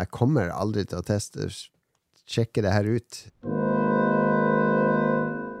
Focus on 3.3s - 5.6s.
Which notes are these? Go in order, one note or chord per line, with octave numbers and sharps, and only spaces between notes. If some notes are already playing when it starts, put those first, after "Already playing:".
G#1 G#2 A#3 D#4 B4 C5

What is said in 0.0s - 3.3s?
Jeg kommer aldri til å teste Sjekke det her ut.